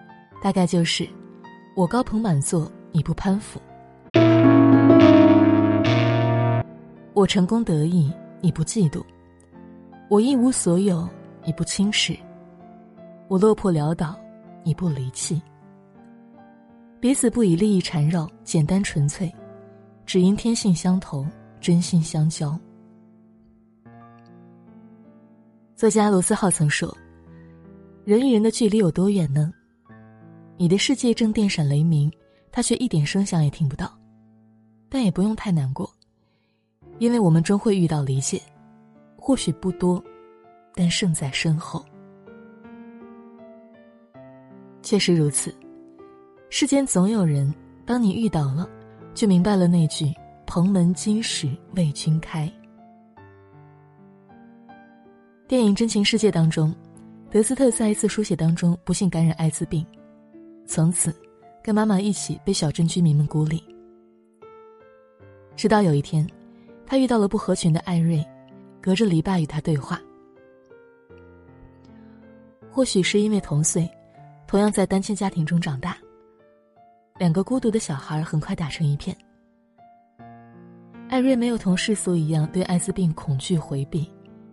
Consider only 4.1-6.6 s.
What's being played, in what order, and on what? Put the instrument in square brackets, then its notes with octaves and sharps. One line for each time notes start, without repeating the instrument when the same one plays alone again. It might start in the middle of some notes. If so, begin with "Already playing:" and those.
[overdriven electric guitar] A#2 [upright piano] E4
[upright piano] C#4
C#4
E4
[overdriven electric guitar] G#2 [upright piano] D#4
[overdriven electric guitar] A#2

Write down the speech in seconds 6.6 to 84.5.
我成功得意，你不嫉妒；我一无所有，你不轻视；我落魄潦倒，你不离弃。彼此不以利益缠绕，简单纯粹，只因天性相投，真心相交。作家罗斯浩曾说：“人与人的距离有多远呢？你的世界正电闪雷鸣，他却一点声响也听不到。但也不用太难过，因为我们终会遇到理解，或许不多，但胜在身后。确实如此，世间总有人，当你遇到了，就明白了那句‘蓬门今始为君开’。”电影《真情世界》当中，德斯特在一次书写当中不幸感染艾滋病，从此跟妈妈一起被小镇居民们孤立。直到有一天，他遇到了不合群的艾瑞，隔着篱笆与他对话。或许是因为同岁，同样在单亲家庭中长大，两个孤独的小孩很快打成一片。艾瑞没有同世俗一样对艾滋病恐惧回避。